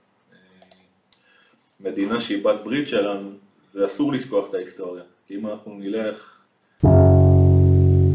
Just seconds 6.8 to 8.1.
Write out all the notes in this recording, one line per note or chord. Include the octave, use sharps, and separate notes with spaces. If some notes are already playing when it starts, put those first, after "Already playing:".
F#2 C#3